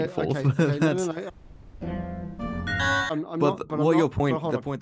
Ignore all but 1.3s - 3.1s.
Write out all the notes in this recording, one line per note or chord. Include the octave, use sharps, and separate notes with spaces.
E2 E3 F3 G3
F1 E2 A#3 D5
G#2 F5 F#6 A#6
C#4 F#5 B5 G6 G#6 G7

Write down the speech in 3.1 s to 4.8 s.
I'm, I'm but not. But I'm what not- your point- the on. point